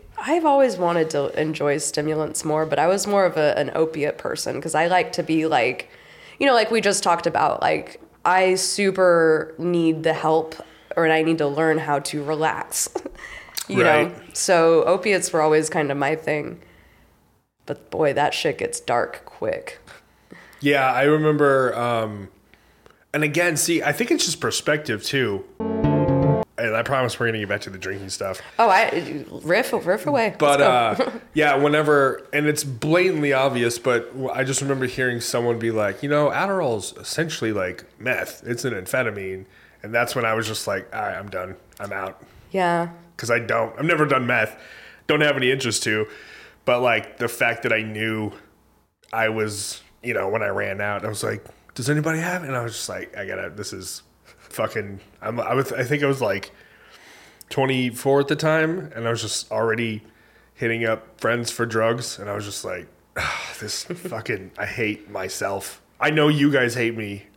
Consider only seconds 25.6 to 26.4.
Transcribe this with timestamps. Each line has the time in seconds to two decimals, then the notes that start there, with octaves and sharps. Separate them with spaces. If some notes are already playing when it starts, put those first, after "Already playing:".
Already playing: F#2 A3
25.84 D3 F3
26.08 C#3
26.21 D3 A3